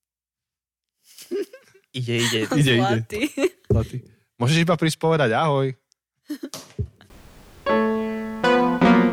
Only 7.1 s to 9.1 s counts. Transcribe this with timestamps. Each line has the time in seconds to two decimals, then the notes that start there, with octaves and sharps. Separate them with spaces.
7.66 A3 C#5
8.44 F3 B3 B4
8.81 F3 F#3 A#3 B3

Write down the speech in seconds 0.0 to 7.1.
Ide, ide. Ide, ide. Zlatý. Zlatý. Môžeš iba prísť povedať ahoj.